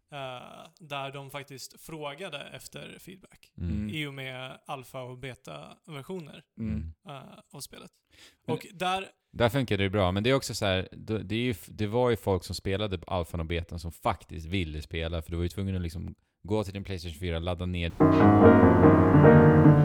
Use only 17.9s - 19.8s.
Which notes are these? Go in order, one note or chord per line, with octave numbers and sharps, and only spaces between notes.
F#2 D#3
G#2
F#2 A#3 D#4 A#4
F2
F#2 D#3
D3
D#3 A#3 D#4 A#4
D3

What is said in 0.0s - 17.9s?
eh, där de faktiskt frågade efter feedback. Mm. I och med alfa och beta-versioner Mm. eh, av spelet. Men- Och där, Där funkar det bra, men det är också så här, det, ju, det var ju folk som spelade på alfan och betan som faktiskt ville spela, för du var ju tvungen att liksom gå till din Playstation 4, ladda ner